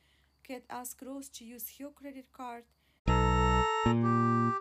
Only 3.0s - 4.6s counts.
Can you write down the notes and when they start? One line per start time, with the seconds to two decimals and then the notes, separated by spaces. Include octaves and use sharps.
3.08 B1 A4 A#5
3.86 A#2
4.03 G4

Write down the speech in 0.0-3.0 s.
Kat asked Rose to use her credit card